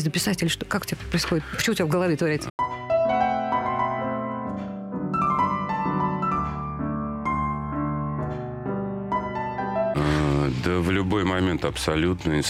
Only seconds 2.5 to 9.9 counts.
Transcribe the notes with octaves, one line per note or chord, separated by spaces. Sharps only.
B2 B5
E5
A3 C4 F#5
G5
B2 B5
C6
B5
A3 C4
G2
D3 F#3 B3
E6
D6
C6
G2 B5
A5
D3 F#3 B3
B5
E6
D2 D6
D3 A3
D2 C6
D3 A3
B2
G3 B3
B2 B5
A5
G3 B3 G5
E5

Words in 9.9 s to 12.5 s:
А, Да в любой момент абсолютно.